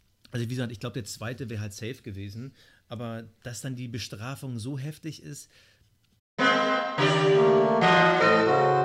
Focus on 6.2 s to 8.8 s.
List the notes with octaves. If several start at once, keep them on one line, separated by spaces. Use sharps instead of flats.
G#3 A#3 C4
C#3 G4 D5
A3 A#3
E3 D#5 F#5
A2 A4 C5 D#5
C#3 F#4 C5